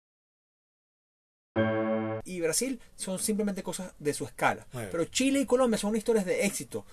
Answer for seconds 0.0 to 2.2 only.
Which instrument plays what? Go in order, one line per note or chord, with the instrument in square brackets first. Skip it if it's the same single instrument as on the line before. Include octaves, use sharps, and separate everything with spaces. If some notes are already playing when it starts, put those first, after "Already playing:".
[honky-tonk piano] A2 C#5 G6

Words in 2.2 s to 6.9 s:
y Brasil son simplemente cosas de su escala. Pero Chile y Colombia son historias de éxito